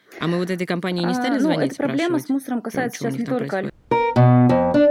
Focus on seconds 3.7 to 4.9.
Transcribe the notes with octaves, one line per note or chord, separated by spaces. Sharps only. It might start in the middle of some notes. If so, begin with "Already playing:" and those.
A#4
B2
F2
D4